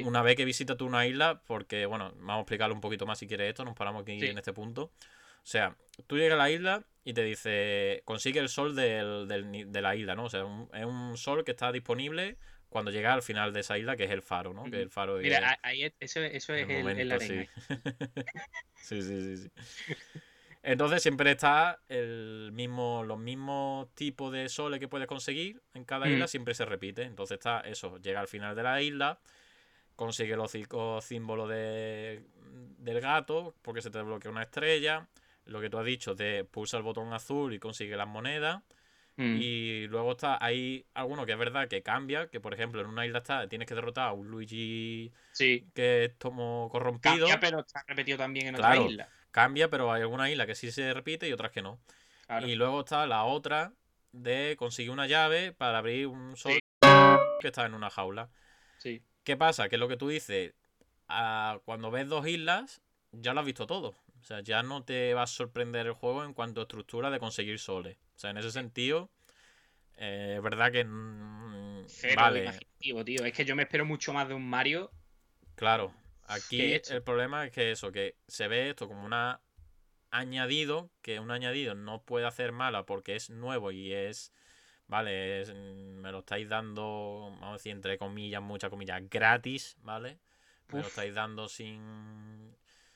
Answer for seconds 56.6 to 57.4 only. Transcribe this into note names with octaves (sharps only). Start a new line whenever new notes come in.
C#3 G3 C#5